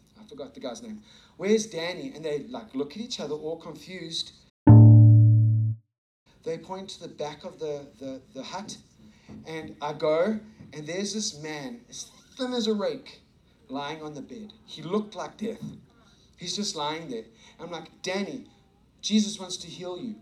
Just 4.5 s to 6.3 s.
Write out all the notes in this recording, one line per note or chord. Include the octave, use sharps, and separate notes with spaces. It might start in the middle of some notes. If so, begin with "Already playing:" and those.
A2 D4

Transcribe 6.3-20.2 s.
They point to the back of the, the, the hut. And I go, and there's this man, as thin as a rake, lying on the bed. He looked like death. He's just lying there. I'm like, Danny, Jesus wants to heal you.